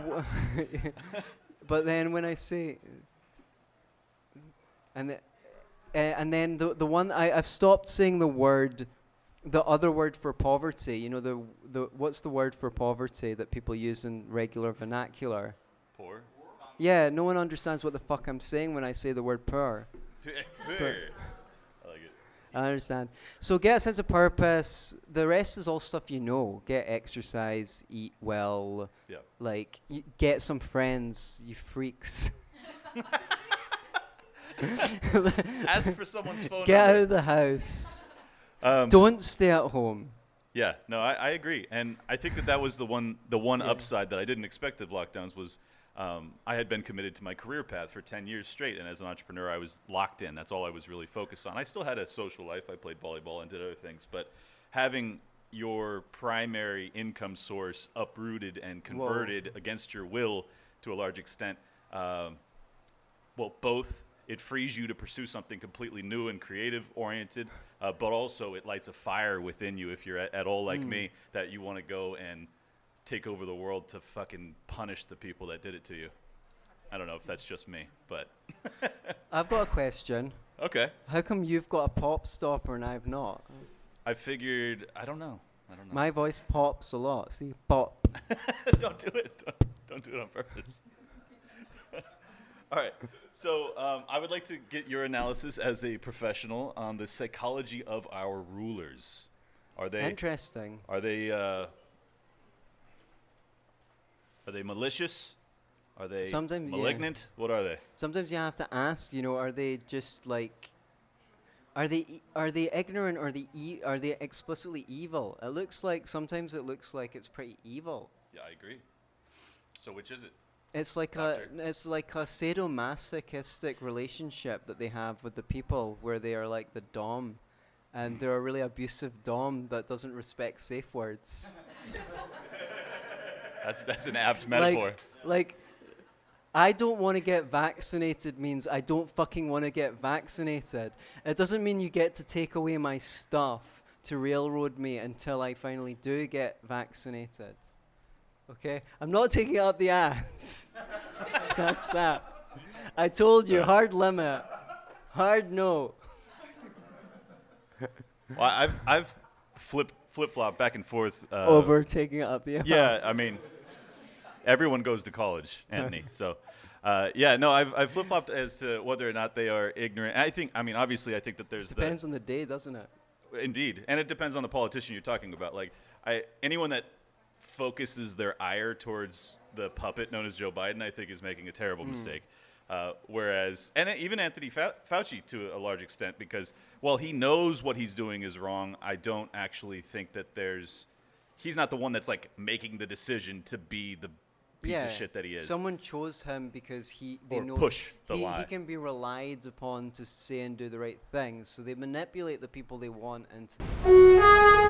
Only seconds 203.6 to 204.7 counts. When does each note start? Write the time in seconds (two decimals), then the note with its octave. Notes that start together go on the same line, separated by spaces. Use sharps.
203.84 F#4
204.20 G#4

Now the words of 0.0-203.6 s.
w- but then when I say, and the, uh, and then the the one I I've stopped saying the word, the other word for poverty. You know the the what's the word for poverty that people use in regular vernacular? Poor. Yeah, no one understands what the fuck I'm saying when I say the word poor. I like it. I understand. So get a sense of purpose. The rest is all stuff you know. Get exercise, eat well, Yeah. like y- get some friends, you freaks. Ask for someone's phone Get out of the house. Um, Don't stay at home. Yeah, no, I, I agree, and I think that that was the one the one Yeah. upside that I didn't expect of lockdowns was um, I had been committed to my career path for ten years straight, and as an entrepreneur, I was locked in. That's all I was really focused on. I still had a social life. I played volleyball and did other things, but having your primary income source uprooted and Whoa. converted against your will to a large extent. Um, well, both it frees you to pursue something completely new and creative oriented, uh, but also it lights a fire within you if you're at, at all like me that you want to go and take over the world to fucking punish the people that did it to you. I don't know if that's just me, but I've got a question. okay. How come you've got a pop stopper and I've not? I figured I don't know. I don't know. My voice pops a lot. See, pop. don't do it. Don't, don't do it on purpose. All right. So um, I would like to get your analysis as a professional on the psychology of our rulers. Are they Interesting. are they uh, are they malicious? Are they Sometimes, yeah. malignant? What are they? Sometimes you have to ask. You know, are they just like? Are they are they ignorant? Or are they e- are they explicitly evil? It looks like sometimes it looks like it's pretty evil. Yeah, I agree. So which is it? It's like Doctor. a it's like a sadomasochistic relationship that they have with the people, where they are like the dom, and they're a really abusive dom that doesn't respect safe words. That's that's an apt metaphor. Like, like, I don't want to get vaccinated means I don't fucking want to get vaccinated. It doesn't mean you get to take away my stuff to railroad me until I finally do get vaccinated. Okay? I'm not taking it up the ass. That's that. I told you, hard limit. Hard no. well, I've I've flip flip flop back and forth uh, Over taking it up the ass. Yeah, I mean, everyone goes to college, Anthony. so, uh, yeah, no, I've, I've flip flopped as to whether or not they are ignorant. I think, I mean, obviously, I think that there's Depends on the day, doesn't it? indeed, and it depends on the politician you're talking about. Like, I anyone that focuses their ire towards the puppet known as Joe Biden, I think, is making a terrible mistake. Uh, whereas, and even Anthony Fau- Fauci to a large extent, because while he knows what he's doing is wrong, I don't actually think that there's. He's not the one that's like making the decision to be the piece of shit that he is. Someone chose him because he they Or know push the he, he can be relied upon to say and do the right things. So they manipulate the people they want into